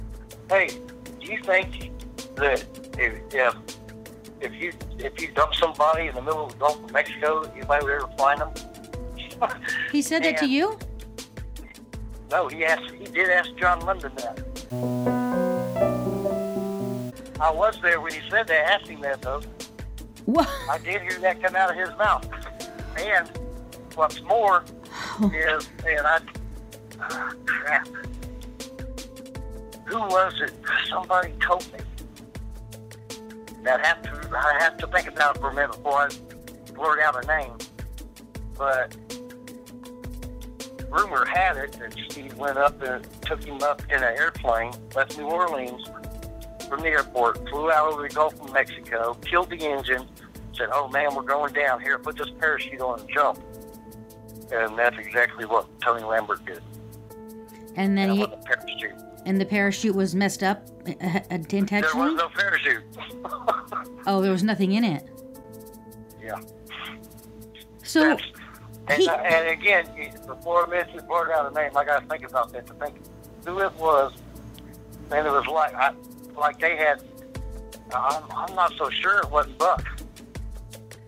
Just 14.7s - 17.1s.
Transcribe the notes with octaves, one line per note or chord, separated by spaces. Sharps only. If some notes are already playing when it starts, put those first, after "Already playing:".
Already playing: B2
B3
B3
F#3 C5
B2
E5
B1 D5
G3
D5
G3 E5
G3
B2